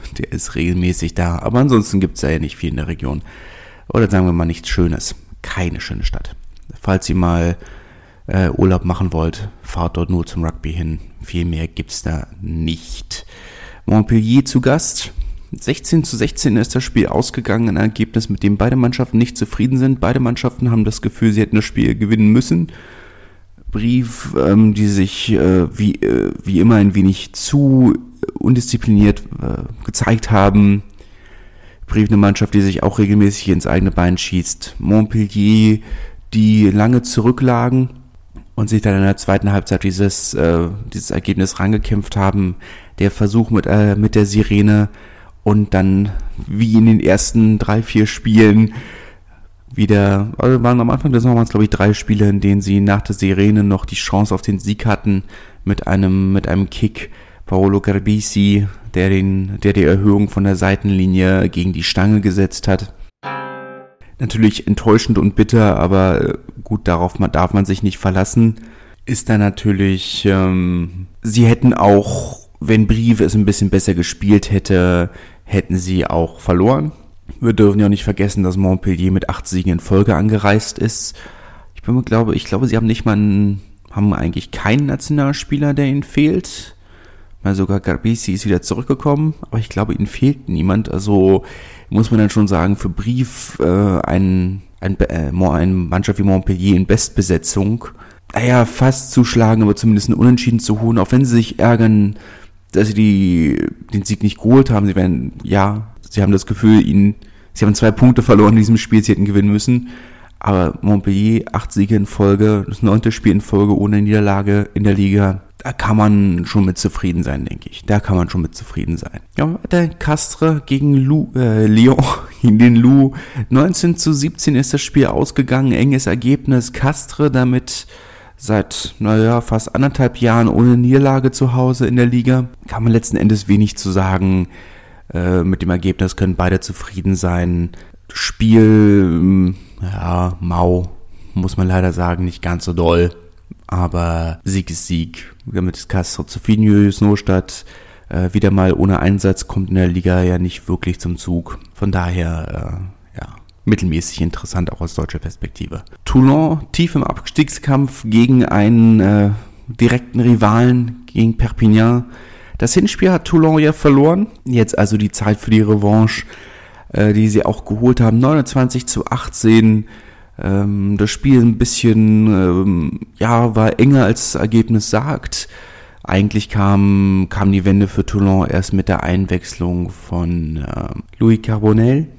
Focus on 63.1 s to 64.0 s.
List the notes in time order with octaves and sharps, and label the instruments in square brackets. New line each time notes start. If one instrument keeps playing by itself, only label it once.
[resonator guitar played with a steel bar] C#3 G3 G#3 C4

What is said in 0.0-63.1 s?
der ist regelmäßig da. Aber ansonsten gibt es ja nicht viel in der Region. Oder sagen wir mal nichts Schönes. Keine schöne Stadt. Falls ihr mal äh, Urlaub machen wollt, fahrt dort nur zum Rugby hin. Viel mehr gibt's da nicht. Montpellier zu Gast. 16 zu 16 ist das Spiel ausgegangen, ein Ergebnis, mit dem beide Mannschaften nicht zufrieden sind. Beide Mannschaften haben das Gefühl, sie hätten das Spiel gewinnen müssen. Brief, ähm, die sich äh, wie, äh, wie immer ein wenig zu undiszipliniert äh, gezeigt haben. Brief eine Mannschaft, die sich auch regelmäßig ins eigene Bein schießt. Montpellier, die lange zurücklagen und sich dann in der zweiten Halbzeit dieses, äh, dieses Ergebnis rangekämpft haben. Der Versuch mit, äh, mit der Sirene und dann wie in den ersten drei, vier Spielen wieder, also waren am Anfang des Sommers, glaube ich, drei Spiele, in denen sie nach der Sirene noch die Chance auf den Sieg hatten mit einem, mit einem Kick. Paolo Garbisi, der den, der die Erhöhung von der Seitenlinie gegen die Stange gesetzt hat.